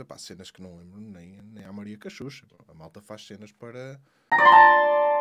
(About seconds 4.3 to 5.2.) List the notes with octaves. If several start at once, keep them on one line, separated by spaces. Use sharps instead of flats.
A#5
D5
C6
A5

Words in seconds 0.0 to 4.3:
Pá, cenas que não lembro nem, nem a Maria Cachucha. A malta faz cenas para,